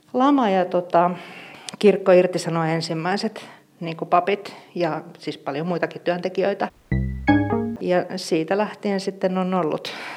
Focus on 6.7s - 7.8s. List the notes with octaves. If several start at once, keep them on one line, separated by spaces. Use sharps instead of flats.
C2 B6
G#2 D4 G#5 G#6 C#7
A#3 G#4